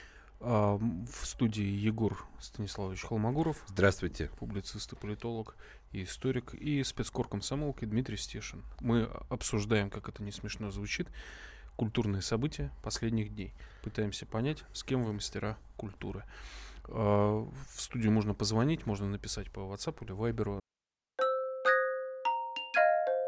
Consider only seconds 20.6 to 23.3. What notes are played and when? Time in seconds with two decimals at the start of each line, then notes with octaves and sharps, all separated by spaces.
21.19 C5 E6
21.65 C5 D#6 F#6 G#6 A#6
22.25 A#5
22.56 F7
22.74 D#5 F5 F6 G#6 D#7
23.07 C5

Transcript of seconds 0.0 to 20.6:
А, в студии Егор Станиславович Холмогоров. Здравствуйте. Публицист и политолог и историк. И спецкор комсомолки Дмитрий Стешин. Мы обсуждаем, как это не смешно звучит, культурные события последних дней. Пытаемся понять, с кем вы мастера культуры. А, в студию можно позвонить, можно написать по WhatsApp или Viber.